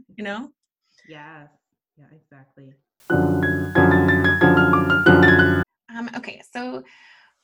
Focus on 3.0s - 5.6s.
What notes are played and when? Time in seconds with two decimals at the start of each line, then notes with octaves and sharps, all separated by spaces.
3.10 F#2 D3 F3 F#6
3.43 G#6
3.75 F#2 D3 F3 G#6
3.91 A6
4.08 A6
4.24 G#6
4.41 F#2 D3 F3 G#6
4.57 F6
4.73 D6
4.90 F6
5.06 F#2 D3 F3 F#6
5.23 A6
5.28 G#6
5.39 F#6